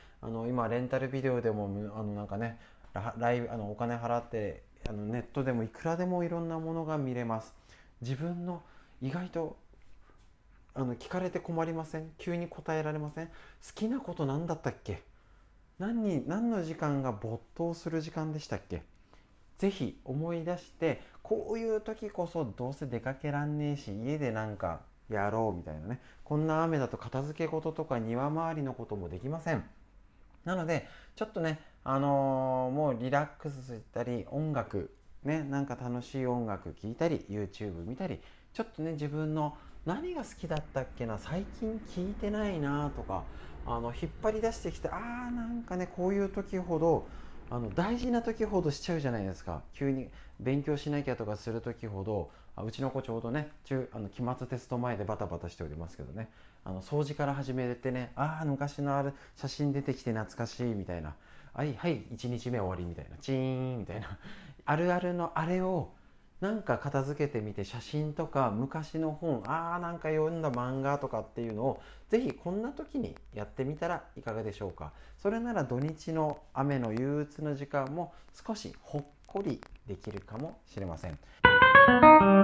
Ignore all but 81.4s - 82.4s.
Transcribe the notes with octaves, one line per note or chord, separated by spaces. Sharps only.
B4
C5
C#5
B3
D#4
G3